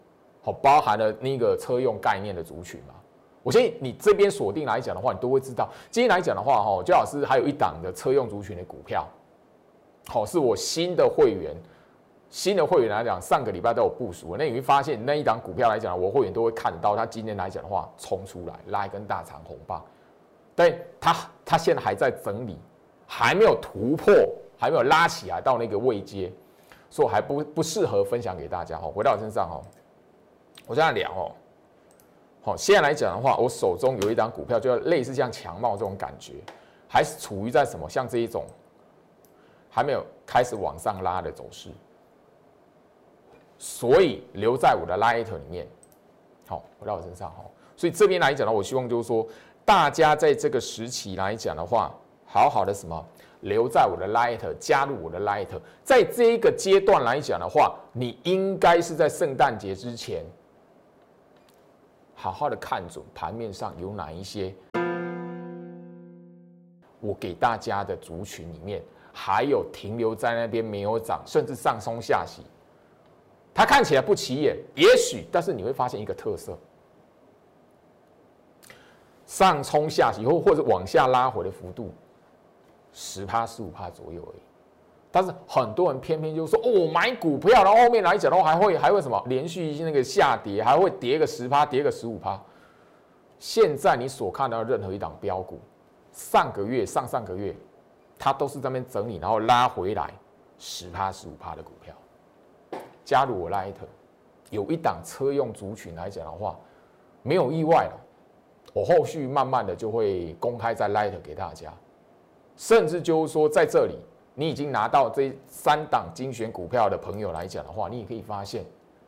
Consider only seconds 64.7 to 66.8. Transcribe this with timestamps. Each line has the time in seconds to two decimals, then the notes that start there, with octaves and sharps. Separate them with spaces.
64.74 F3 B3 F5